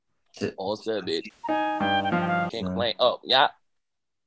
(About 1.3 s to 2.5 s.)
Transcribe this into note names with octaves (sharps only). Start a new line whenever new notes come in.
A#5
D#4 G#5
G2 G5
G5
F3 F5
G5
F5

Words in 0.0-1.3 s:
all good, bitch.